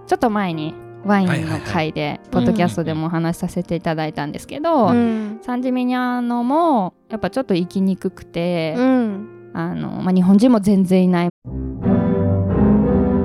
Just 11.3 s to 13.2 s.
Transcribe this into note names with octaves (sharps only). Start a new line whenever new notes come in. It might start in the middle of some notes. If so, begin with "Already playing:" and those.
C2
F1 A2 E3 G3 B3
G2
C2 F#2 C3 D#3 E3 G#3
E2 G3 B3